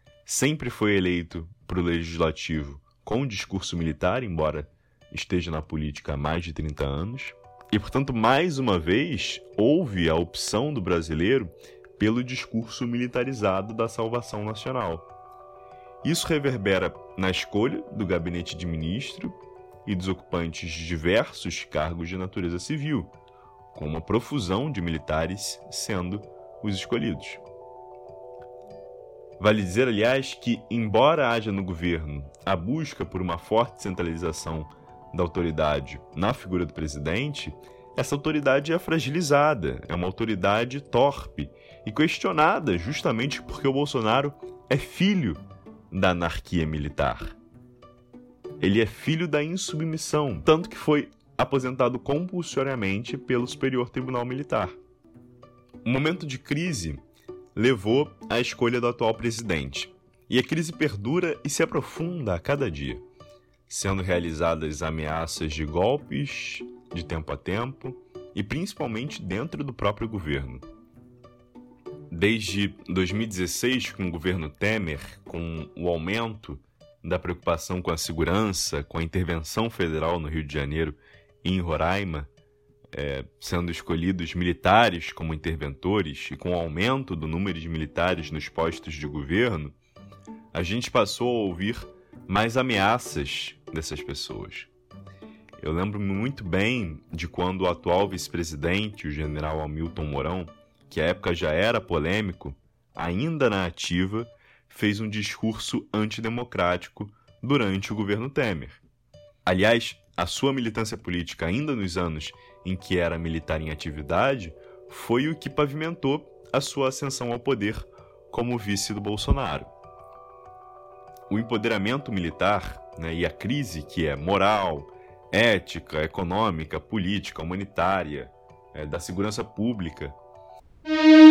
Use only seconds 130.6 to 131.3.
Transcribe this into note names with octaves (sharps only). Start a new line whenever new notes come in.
D#4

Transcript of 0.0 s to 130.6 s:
sempre foi eleito para o legislativo com um discurso militar, embora esteja na política há mais de 30 anos, e, portanto, mais uma vez, houve a opção do brasileiro pelo discurso militarizado da salvação nacional. Isso reverbera na escolha do gabinete de ministro e dos ocupantes de diversos cargos de natureza civil, com uma profusão de militares sendo os escolhidos. Vale dizer, aliás, que, embora haja no governo a busca por uma forte centralização da autoridade na figura do presidente, essa autoridade é fragilizada, é uma autoridade torpe e questionada justamente porque o Bolsonaro é filho da anarquia militar. Ele é filho da insubmissão, tanto que foi aposentado compulsoriamente pelo Superior Tribunal Militar. O momento de crise levou à escolha do atual presidente, e a crise perdura e se aprofunda a cada dia, sendo realizadas ameaças de golpes de tempo a tempo e principalmente dentro do próprio governo. Desde 2016, com o governo Temer, com o aumento da preocupação com a segurança, com a intervenção federal no Rio de Janeiro e em Roraima, é, sendo escolhidos militares como interventores e com o aumento do número de militares nos postos de governo, a gente passou a ouvir mais ameaças dessas pessoas. Eu lembro-me muito bem de quando o atual vice-presidente, o general Hamilton Mourão, que à época já era polêmico, ainda na ativa, fez um discurso antidemocrático durante o governo Temer. Aliás, a sua militância política, ainda nos anos em que era militar em atividade, foi o que pavimentou a sua ascensão ao poder como vice do Bolsonaro. O empoderamento militar né, e a crise que é moral, ética, econômica, política, humanitária, é, da segurança pública,